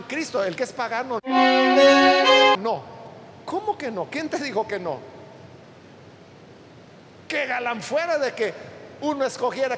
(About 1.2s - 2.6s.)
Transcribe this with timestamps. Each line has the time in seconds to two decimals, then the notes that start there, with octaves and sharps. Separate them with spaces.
1.29 C4 F#4
1.76 C#4 F#4 C#5
2.25 G#4 C5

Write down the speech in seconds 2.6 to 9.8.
no. ¿Cómo que no? ¿Quién te dijo que no? Que galán fuera de que uno escogiera